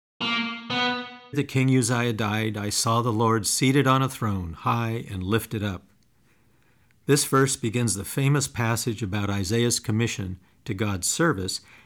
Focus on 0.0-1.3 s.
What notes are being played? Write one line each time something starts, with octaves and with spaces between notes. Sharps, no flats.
A#3
B3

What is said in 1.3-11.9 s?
that King Uzziah died, I saw the Lord seated on a throne, high and lifted up. This verse begins the famous passage about Isaiah's commission to God's service,